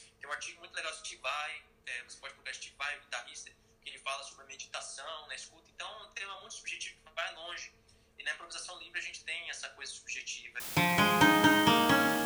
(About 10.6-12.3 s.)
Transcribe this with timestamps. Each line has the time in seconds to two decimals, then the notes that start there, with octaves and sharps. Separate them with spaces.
10.77 F3
10.98 G#3
11.21 D#4
11.44 D#4
11.67 A#3
11.89 C#4